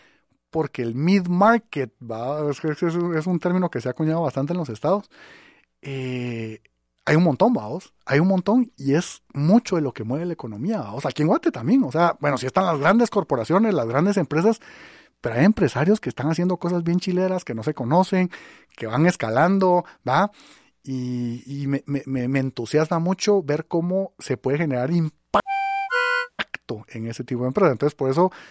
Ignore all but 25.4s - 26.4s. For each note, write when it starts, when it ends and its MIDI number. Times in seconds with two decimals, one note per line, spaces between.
25.47 25.88 79
25.90 26.20 71
25.90 26.20 84
25.90 26.20 89
25.90 26.20 90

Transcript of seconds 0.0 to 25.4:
Porque el mid-market, es, es, un término que se ha acuñado bastante en los estados. Eh, hay un montón, vamos, hay un montón y es mucho de lo que mueve la economía, vamos, aquí en Guate también, o sea, bueno, si están las grandes corporaciones, las grandes empresas, pero hay empresarios que están haciendo cosas bien chileras, que no se conocen, que van escalando, ¿va? Y, me, me, entusiasma mucho ver cómo se puede generar